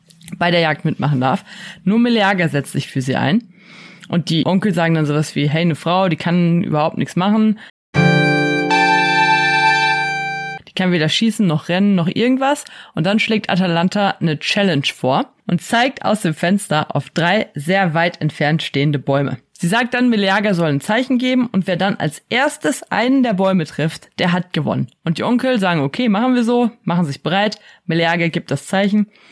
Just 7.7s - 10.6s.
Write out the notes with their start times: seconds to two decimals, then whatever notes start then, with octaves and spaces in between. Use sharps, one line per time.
7.95 D3 F3 G4 G5
8.71 G5 A5